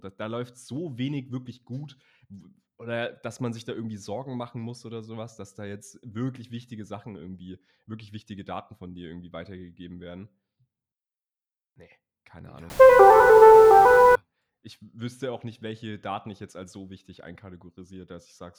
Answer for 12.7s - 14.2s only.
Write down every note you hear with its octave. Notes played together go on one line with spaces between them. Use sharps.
C5
B4
G4
A4
B4
A4
A4
G4
B4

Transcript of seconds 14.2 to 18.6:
Ja. Ich wüsste auch nicht, welche Daten ich jetzt als so wichtig einkategorisiere, dass ich sage,